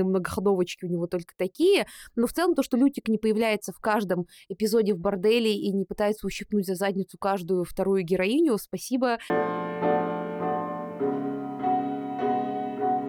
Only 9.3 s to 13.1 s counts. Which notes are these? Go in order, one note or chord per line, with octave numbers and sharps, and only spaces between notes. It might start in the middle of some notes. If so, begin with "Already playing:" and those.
Already playing: F3 A3 D4 F#4
F3 A3 D4 F#4
F3 A3 D4 F#4
C#3 G#3 B3 F#4
C#3 G#3 B3 F#4
C#3 G#3 B3 F#4
C#3 G#3 B3 F#4